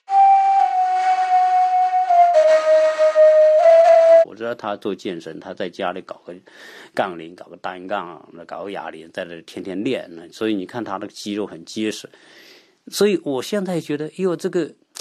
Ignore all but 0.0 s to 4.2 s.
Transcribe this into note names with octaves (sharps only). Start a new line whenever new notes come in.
G5
F#5
F5
D#5
D#5
F5
E5
F5
E5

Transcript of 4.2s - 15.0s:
我知道他做健身，他在家里搞个杠铃，搞个单杠，那搞个哑铃，在那天天练。那所以你看他那个肌肉很结实。所以我现在觉得，哟，这个